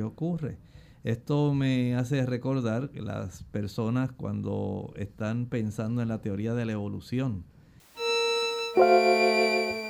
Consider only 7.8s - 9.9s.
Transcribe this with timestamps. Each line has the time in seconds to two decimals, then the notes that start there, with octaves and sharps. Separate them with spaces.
7.98 A#4 E6
8.77 A3 F#4 C5 F5 D7